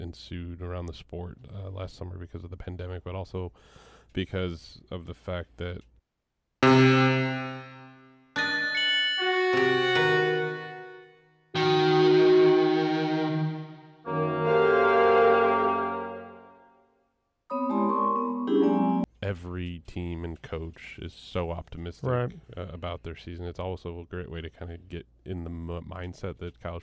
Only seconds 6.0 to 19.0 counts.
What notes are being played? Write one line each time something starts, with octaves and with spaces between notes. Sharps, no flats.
C3
D4 D#5 F#6 A6
C#7 F#7
F#4
C3 G4
D#3 B4
D#3 F#4
F#2 D#3 A#3
G4 A4 C5 F5
B3 C4 C#5 B5 D#6
G#3 E4 G4 D5 A5 C6
A#4 C6 C#6
B3
G3 C#4 D4 E4 G4 G#4
F#3 G#3 A#3 C4 D5 G#5